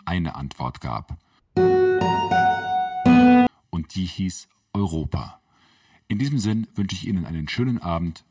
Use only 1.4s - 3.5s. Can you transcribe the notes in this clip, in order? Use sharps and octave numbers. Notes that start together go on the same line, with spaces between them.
F#4
A#5
F#5
B3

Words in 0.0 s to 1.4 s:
eine Antwort gab.